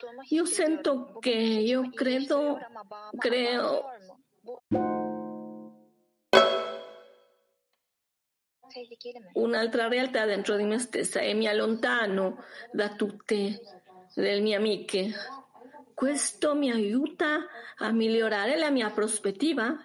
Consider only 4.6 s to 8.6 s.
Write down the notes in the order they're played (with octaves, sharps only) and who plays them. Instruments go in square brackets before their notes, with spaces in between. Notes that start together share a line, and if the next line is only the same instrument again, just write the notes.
[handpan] A3 D#4 F4 C5 F#5
[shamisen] B4 C#5 E5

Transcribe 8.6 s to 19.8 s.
un'altra realtà dentro di me stessa e mi allontano da tutte le mie amiche. Questo mi aiuta a migliorare la mia prospettiva?